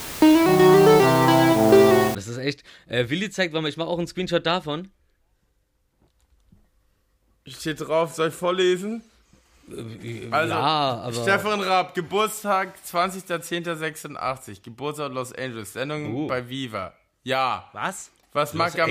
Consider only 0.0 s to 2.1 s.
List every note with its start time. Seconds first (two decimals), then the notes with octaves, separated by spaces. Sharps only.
0.22 D#4
0.35 E4
0.46 D#3 F#3 F#4
0.59 F#4
0.74 G4
0.86 A4
1.00 C3 E3 G4
1.28 E4
1.54 A2 C3
1.72 G4
1.91 F#4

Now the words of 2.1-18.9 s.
das ist echt. Äh, Willi zeigt, warte mal, ich mache auch einen Screenshot davon. Steht drauf, soll ich vorlesen? Also, ja. Stefan Raab, Geburtstag 20.10.86, Geburtstag Los Angeles, Sendung Uh. bei Viva. Ja. Was? Was mag am